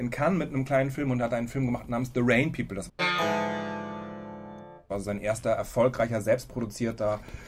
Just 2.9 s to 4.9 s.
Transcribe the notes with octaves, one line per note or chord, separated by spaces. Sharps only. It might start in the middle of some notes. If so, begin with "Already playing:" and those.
D3 F3
G#2 E3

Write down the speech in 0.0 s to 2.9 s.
in Cannes mit einem kleinen Film und hat einen Film gemacht namens The Rain People. Das